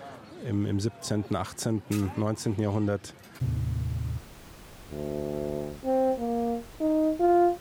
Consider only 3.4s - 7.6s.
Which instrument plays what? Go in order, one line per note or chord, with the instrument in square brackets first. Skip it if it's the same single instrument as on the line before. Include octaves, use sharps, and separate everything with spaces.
[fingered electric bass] D#2 A2 C3
[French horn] D2
C4
A#3
D#4
F4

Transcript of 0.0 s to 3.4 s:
im, im 17., 18., 19. Jahrhundert